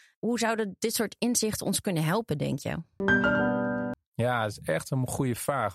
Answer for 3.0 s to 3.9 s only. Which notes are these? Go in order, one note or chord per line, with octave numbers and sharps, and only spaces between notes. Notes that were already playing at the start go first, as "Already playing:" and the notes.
Already playing: G3
B2 G6
D4 F6
F6
B3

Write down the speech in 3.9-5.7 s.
Ja, het is echt een goede vraag.